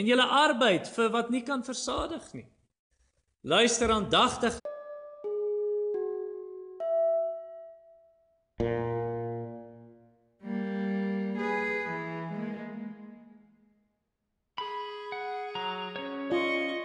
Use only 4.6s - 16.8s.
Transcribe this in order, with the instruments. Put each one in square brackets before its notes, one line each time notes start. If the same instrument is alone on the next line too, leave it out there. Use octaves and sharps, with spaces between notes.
[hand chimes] D5
G#4
F#4
E5
[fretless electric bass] A#2
[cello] G3 A#3
G#4 B4
E3
G#3 A#3
[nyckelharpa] G#4 [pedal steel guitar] B5
[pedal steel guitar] F#5
F#3 A#5
C#4 C#5
[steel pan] F4 D5 [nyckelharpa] D#5 C#6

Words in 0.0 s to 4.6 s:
en julle arbeid vir wat nie kan versadig nie? Luister aandagtig